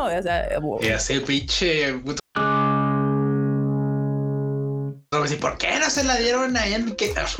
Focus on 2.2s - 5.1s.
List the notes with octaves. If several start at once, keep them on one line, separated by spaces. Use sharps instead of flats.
C#3 G#3 D6 F#6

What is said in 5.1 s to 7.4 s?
¿por qué no se la dieron a Endgame?